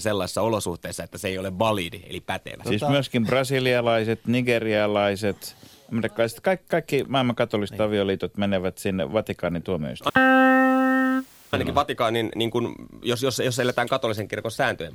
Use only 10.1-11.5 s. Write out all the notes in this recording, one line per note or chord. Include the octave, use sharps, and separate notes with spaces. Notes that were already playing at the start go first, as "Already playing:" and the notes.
C4